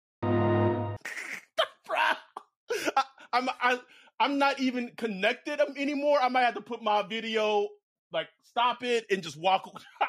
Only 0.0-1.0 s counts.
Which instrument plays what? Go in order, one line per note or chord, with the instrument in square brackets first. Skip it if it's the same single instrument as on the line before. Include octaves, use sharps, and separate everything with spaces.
[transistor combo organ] G#2 B3 F4 D#5 A#5